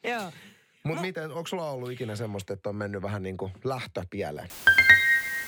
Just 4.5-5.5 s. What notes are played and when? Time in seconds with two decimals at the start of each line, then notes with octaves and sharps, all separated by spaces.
4.67 G6
4.78 C7
4.90 A#6